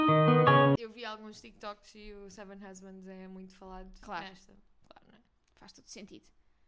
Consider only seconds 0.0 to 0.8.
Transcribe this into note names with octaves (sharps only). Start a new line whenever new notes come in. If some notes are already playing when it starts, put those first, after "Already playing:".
Already playing: D#4 D#5
D#3
B3
C#3 C#4 C#5